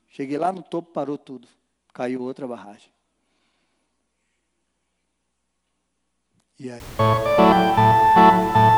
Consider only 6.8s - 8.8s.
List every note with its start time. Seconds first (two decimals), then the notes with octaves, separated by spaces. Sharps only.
6.99 A2 C#5
7.26 D5
7.38 F#3 A3 E4
7.52 G5
7.77 A2 A5
8.16 F#3 A3 E4
8.55 A2 A5